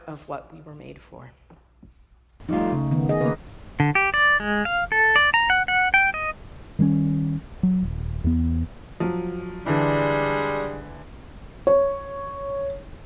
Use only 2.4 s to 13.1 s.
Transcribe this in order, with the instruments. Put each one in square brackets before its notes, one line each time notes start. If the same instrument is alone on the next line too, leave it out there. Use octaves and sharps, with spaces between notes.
[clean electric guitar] F2 G3 F4 [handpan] A3 D#4
[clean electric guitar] C#3
[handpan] D#3 B3
G#4 D#5
[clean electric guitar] C#3 A#3 [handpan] A#4 B4
[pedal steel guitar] D3
G4
D5
G#3
F5
A4
D5
A#5
F#5
F#5
G5
D#5
[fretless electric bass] D#3 G3 G#3 C#4
F#3
D#1
E2 B3
[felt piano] F3 F#3
[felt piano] D3 E3 [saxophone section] G3 G#3 D4
[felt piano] C#5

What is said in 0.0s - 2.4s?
of what we were made for.